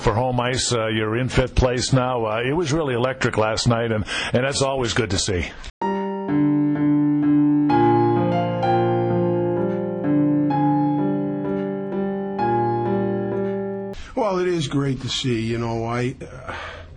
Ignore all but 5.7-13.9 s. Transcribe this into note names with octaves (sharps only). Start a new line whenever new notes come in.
G3 A#5
D3
D3
D3
A#2 G#5
F3
F5
A#2 G5
F3
G3
D3
D3 G#5
G3
G3
G3
A#2 G#5
G3
G3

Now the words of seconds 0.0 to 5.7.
for home ice, uh, you're in fifth place now. Uh, it was really electric last night, and, and that's always good to see.